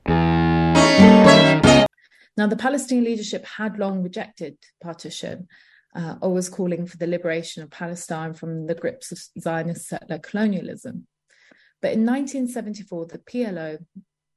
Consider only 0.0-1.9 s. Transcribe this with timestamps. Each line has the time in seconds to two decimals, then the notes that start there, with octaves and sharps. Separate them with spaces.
0.08 E2
0.75 A3 C#4 D#4
0.98 G3 A#3 A4
1.24 F#2 D#3 C#5 E5
1.63 C#2 C#3 G#3 B3 F4 D#5